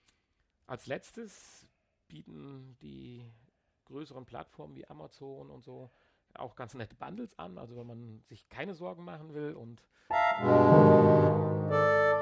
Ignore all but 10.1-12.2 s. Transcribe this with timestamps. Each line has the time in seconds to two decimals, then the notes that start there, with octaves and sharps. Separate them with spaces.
10.11 E5 F5 A5 A#5
10.38 G2 B2 G#3
10.72 G#2 D#3
11.70 A4 D5